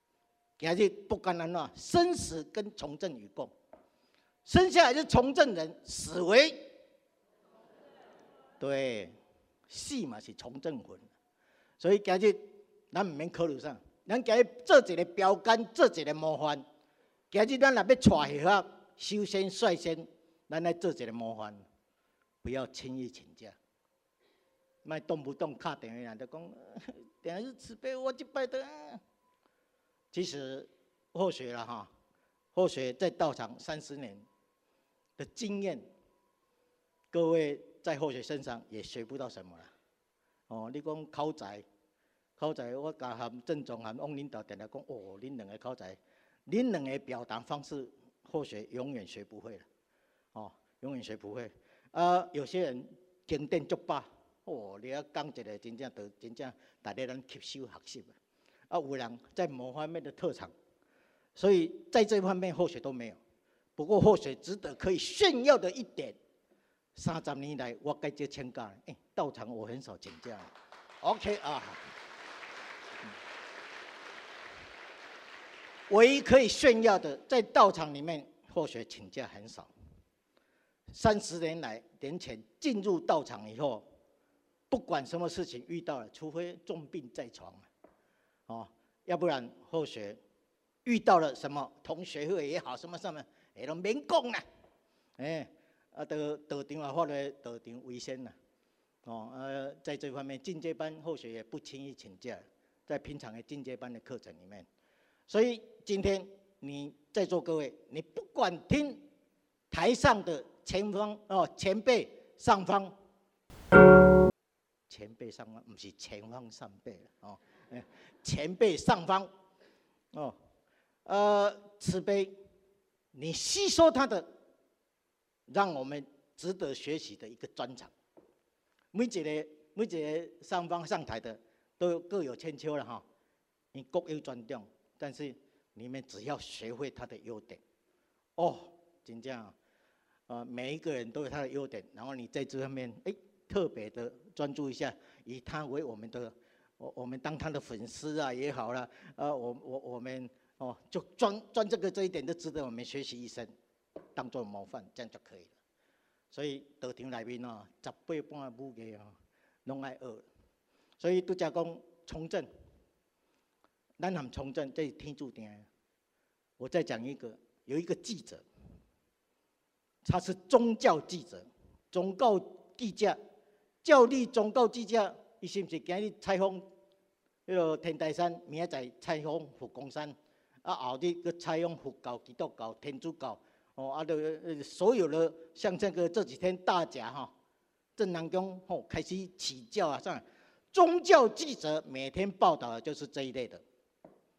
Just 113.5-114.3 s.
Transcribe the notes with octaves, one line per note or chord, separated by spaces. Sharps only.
D2 F#3 G#4 B4 C#5